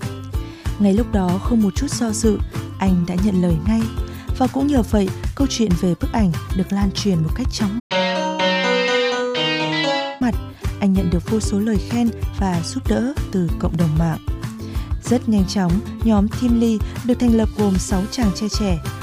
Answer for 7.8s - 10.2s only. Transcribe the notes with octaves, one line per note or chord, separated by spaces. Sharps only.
F#3 A#3
D#4
F#3 C4
B3
B3
B3
D#3 D#4
D#3
E4
C#4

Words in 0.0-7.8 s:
Ngay lúc đó không một chút do dự, anh đã nhận lời ngay. Và cũng nhờ vậy, câu chuyện về bức ảnh được lan truyền một cách chóng